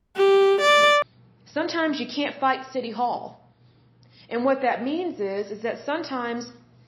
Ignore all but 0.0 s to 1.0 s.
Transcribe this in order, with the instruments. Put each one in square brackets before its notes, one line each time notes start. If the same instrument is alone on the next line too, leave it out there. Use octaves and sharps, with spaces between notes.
[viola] G4
D5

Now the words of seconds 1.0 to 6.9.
Sometimes you can't fight City Hall, and what that means is is that sometimes